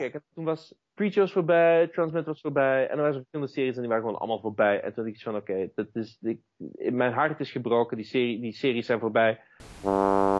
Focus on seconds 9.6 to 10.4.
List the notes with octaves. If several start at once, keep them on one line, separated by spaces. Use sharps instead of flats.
G2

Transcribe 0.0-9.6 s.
kijk, toen was Preacher was voorbij, Transmit was voorbij, en er waren verschillende series en die waren gewoon allemaal voorbij. En toen dacht ik van, oké, okay, dat is, ik, mijn hart is gebroken, die, serie, die series zijn voorbij.